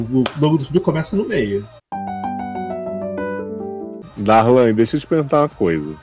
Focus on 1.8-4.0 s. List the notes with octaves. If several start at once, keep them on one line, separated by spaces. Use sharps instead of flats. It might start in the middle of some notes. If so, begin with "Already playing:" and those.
G2 G5
F#5
B3 G5
F#5
F#3 F#5
E5
G2 E5
D5
D4 B4
A4
A3
G4
G3 E4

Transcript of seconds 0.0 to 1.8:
O logo do filme começa no meio.